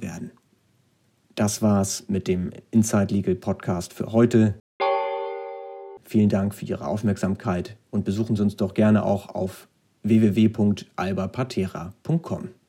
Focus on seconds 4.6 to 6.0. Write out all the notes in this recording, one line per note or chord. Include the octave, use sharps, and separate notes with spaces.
G4 A#4 C#5 G5 A5 C#6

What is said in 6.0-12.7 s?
Vielen Dank für Ihre Aufmerksamkeit und besuchen Sie uns doch gerne auch auf www.albapatera.com.